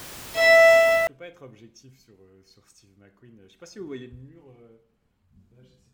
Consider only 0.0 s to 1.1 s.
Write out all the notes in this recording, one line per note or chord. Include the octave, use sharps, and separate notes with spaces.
E5